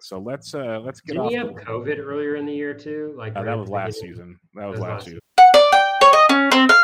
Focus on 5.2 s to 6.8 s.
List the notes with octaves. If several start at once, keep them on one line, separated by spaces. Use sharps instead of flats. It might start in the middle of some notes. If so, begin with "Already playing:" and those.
F#5
D5
G5
C#5
D#5
C#4
C4
F5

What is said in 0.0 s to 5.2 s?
So let's uh let's get. Didn't he have COVID earlier in the year too? Like uh, that was last season. That was, that was last, season.